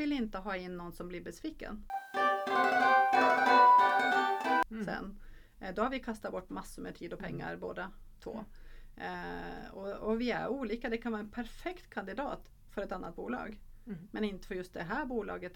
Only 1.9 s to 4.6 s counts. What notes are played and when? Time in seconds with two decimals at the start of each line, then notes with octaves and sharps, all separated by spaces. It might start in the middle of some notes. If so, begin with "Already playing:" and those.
Already playing: G5
2.14 G4 D5
2.47 G4 E5
2.50 C5 F#5
2.64 E5
2.72 F#5
2.80 G4 C5 G5
3.13 F#4 B4 D5 G5
3.21 E5
3.30 F#5
3.37 G5
3.46 F#4 B4 D5 B5
3.78 G4 D5 F#5
3.89 G5
3.99 F#5
4.12 G4 D5 A5
4.40 A5
4.44 E4 B4 G5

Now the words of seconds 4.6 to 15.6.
Mm. sen. Eh, då har vi kastat bort massor med tid och pengar båda två. Eh, och, och vi är olika, det kan vara en perfekt kandidat för ett annat bolag. Mm. Men inte för just det här bolaget